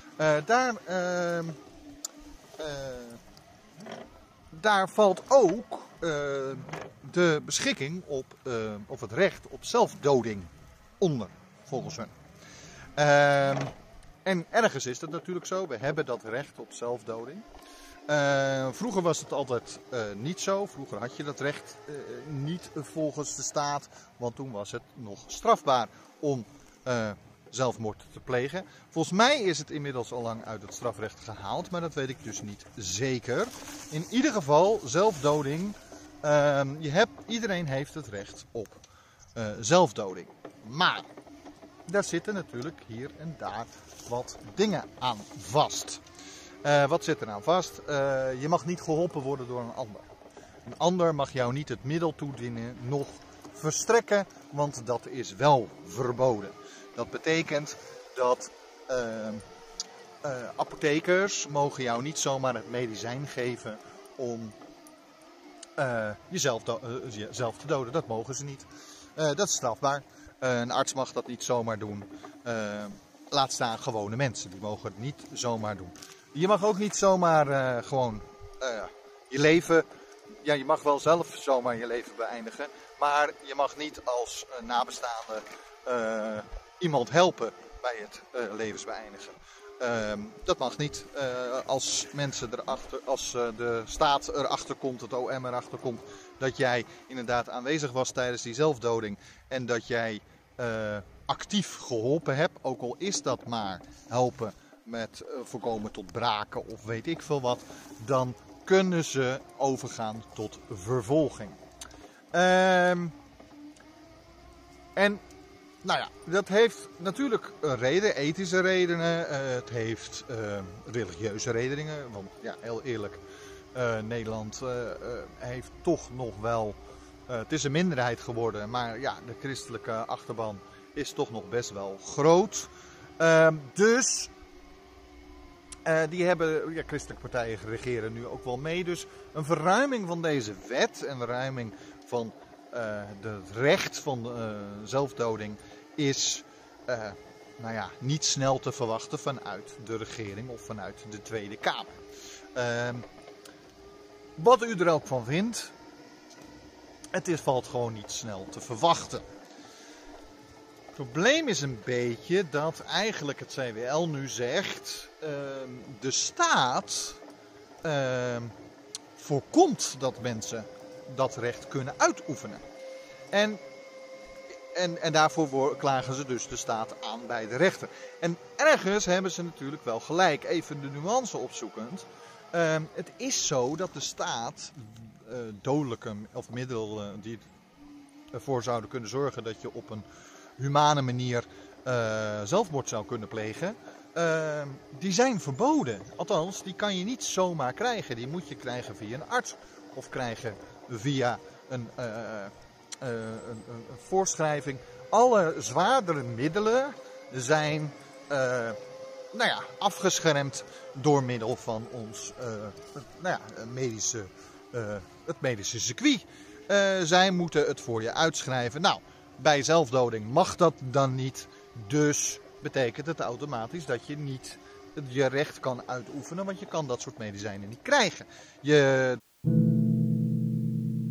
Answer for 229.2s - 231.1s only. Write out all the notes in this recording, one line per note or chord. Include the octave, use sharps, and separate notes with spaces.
B2 D#3 E3 A3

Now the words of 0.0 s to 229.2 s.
Daar, ehm, daar valt ook de beschikking op, of het recht op zelfdoding onder, volgens hen. Ehm, en ergens is dat natuurlijk zo. We hebben dat recht op zelfdoding. Uh, vroeger was het altijd uh, niet zo. Vroeger had je dat recht uh, niet volgens de staat. Want toen was het nog strafbaar om zelfmoord te plegen. Volgens mij is het inmiddels al lang uit het strafrecht gehaald. Maar dat weet ik dus niet zeker. In ieder geval, zelfdoding. Ehm, je hebt, iedereen heeft het recht op zelfdoding. Maar daar zitten natuurlijk hier en daar wat dingen aan vast. Uh, wat zit er nou vast? Uh, je mag niet geholpen worden door een ander. Een ander mag jou niet het middel toedienen, nog verstrekken, want dat is wel verboden. Dat betekent dat uh, apothekers mogen jou niet zomaar het medicijn geven om jezelf, jezelf, te doden. Dat mogen ze niet. dat is strafbaar. een arts mag dat niet zomaar doen. laat staan gewone mensen, die mogen het niet zomaar doen. Je mag ook niet zomaar uh, gewoon uh, je leven. Ja, je mag wel zelf zomaar je leven beëindigen. Maar je mag niet als uh, nabestaande iemand helpen bij het levensbeëindigen. Ehm, dat mag niet. als mensen erachter, als de staat erachter komt, het OM erachter komt, dat jij inderdaad aanwezig was tijdens die zelfdoding en dat jij actief geholpen hebt, ook al is dat maar helpen met uh, voorkomen tot braken of weet ik veel wat, dan kunnen ze overgaan tot vervolging. Um, en nou ja, dat heeft natuurlijk reden, ethische redenen, uh, het heeft uh, religieuze redenen, want ja, heel eerlijk, Nederland heeft toch nog wel, het is een minderheid geworden, maar ja, de christelijke achterban is toch nog best wel groot. Ehm, dus uh, die hebben, ja, christelijke partijen regeren nu ook wel mee. Dus een verruiming van deze wet, een verruiming van uh, het recht van uh, zelfdoding is nou ja, niet snel te verwachten vanuit de regering of vanuit de Tweede Kamer. Ehm, wat u er ook van vindt, het is, valt gewoon niet snel te verwachten probleem is een beetje dat eigenlijk het CWL nu zegt: uh, de staat uh, voorkomt dat mensen dat recht kunnen uitoefenen. En, en, en daarvoor klagen ze dus de staat aan bij de rechter. En ergens hebben ze natuurlijk wel gelijk. Even de nuance opzoekend. Ehm, het is zo dat de staat uh, dodelijke of middelen die ervoor zouden kunnen zorgen dat je op een humane manier uh, zelfmoord zou kunnen plegen, uh, die zijn verboden. Althans, die kan je niet zomaar krijgen. Die moet je krijgen via een arts of krijgen via een, een, een, voorschrijving. Alle zwaardere middelen zijn nou ja, afgeschermd door middel van ons nou ja, medische, het medische circuit. zij moeten het voor je uitschrijven. Nou, bij zelfdoding mag dat dan niet. Dus betekent het automatisch dat je niet je recht kan uitoefenen, want je kan dat soort medicijnen niet krijgen. Je,